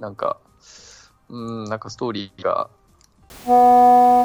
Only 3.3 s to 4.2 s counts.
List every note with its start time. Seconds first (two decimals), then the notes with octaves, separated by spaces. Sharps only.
3.47 B3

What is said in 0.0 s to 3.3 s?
なんか、うん、なんかストーリーが